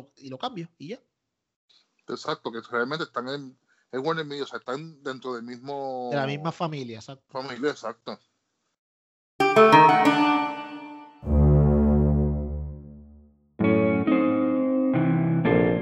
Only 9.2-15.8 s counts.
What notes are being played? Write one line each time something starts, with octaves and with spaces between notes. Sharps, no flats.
G4
A3
D#3
F#5
D4
D2
F#2 A2 C#4
C4 D#4 C5
C3 E3
A#1 A#3 A4 C5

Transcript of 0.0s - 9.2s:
y lo cambio y ya. Exacto, que realmente están en el Warner Media, o sea, están dentro del mismo. De la misma familia, exacto. Familia, exacto.